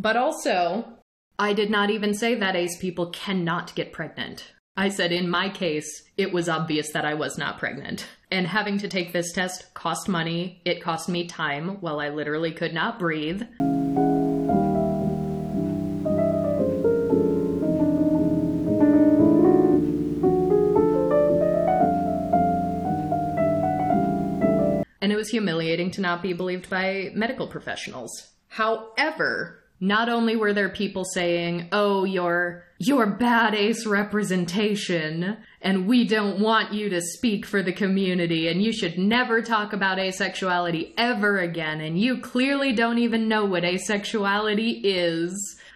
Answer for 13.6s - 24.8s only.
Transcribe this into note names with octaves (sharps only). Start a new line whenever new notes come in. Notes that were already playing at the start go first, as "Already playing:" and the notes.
Already playing: C#2 C#3 E3 G#3 F5
C#2 C#3 E3 G#3 F#5
D#2 D#3 G3 F5
E5
D#2 D#3 G3
G2 E3 G3
G2 E3 G3 D#5
E5
D#5
D5
F#2 D3 F3 G#3 C5
A#4
F#2 D3 F3 G#3 A4
F2 C3 E3 G#3 D#4
D4
D#4
F2 C3 E3 G#3 D4
A2 E3 G#3 D#4
D4
D#4
A2 E3 G#3 E4
F4
F#4
D#2 D3 F3
D#2 D3 F3 F#4
G#4
D2 D3 F3 A3 A4
C5
D5
D2 D3 F3 A3 D5
D#5
E5
F#5
F2 D3 G3 F5
E5
F2 D3 G3 F5
G2 D#3 G3 F#5
F5
G2 D#3 G3 E5
F#5
F#5
D2 C#3 E3 G3 F5
D2 C#3 E3 G3 E5
D5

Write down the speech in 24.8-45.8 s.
And it was humiliating to not be believed by medical professionals. However, not only were there people saying, "Oh, you're you're bad ace representation and we don't want you to speak for the community and you should never talk about asexuality ever again and you clearly don't even know what asexuality is."